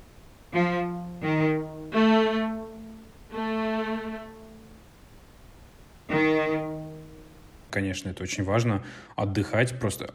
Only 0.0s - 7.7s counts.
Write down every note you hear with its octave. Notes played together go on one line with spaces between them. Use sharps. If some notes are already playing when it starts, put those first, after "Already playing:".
F3
D#3
A3
A3
D#3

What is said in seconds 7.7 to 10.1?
Конечно, это очень важно. Отдыхать просто.